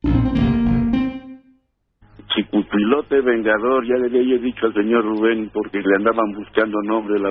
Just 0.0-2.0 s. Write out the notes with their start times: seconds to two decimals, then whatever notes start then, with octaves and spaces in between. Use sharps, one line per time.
0.04 A#1 A#2 D4
0.15 C4
0.25 C4
0.35 F1 D#2 D3 A#3
0.64 F1 F2 D3
0.93 C4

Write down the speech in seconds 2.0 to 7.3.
Chicupilote vengador, ya le había dicho al señor Rubén porque le andaban buscando nombre la